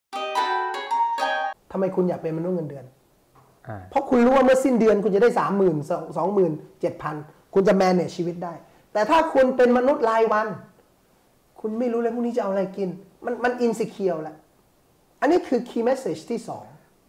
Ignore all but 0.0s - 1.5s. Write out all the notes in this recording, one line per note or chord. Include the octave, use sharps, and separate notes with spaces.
G4 D#5
F#4 A4 G5 B5
G#4 C#5
A#5
C#5 D#5 G5 G#5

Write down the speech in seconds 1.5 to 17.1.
ทำไมคุณอยากเป็นมนุษย์เงินเดือนอ่าเพราะคุณรู้ว่าเมื่อสิ้นเดือนคุณจะได้สามหมื่นสองหมื่นเจ็ดพันคุณจะแมนเนี่ยชีวิตได้แต่ถ้าคุณเป็นมนุษย์รายวันคุณไม่รู้เลยพรุ่งนี้จะเอาอะไรกินมันมันอินสิเคียวแหละ อันนี้คือ key message ที่สอง